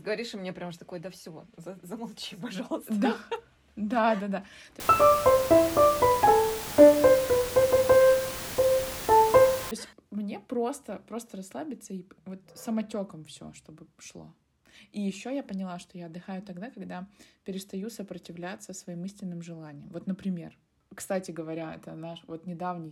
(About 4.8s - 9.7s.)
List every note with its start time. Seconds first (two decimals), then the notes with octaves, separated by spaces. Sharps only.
4.89 E6
5.00 D5 D6
5.26 C5 C6
5.51 E4 E5
5.77 D5 D6
6.02 B4 B5
6.23 G#5
6.27 A4 A5
6.78 D4 D5
7.04 C5
7.30 B4
7.56 C5
7.72 C5
7.89 C5
8.58 C5
9.09 A4 A5
9.34 C5 C6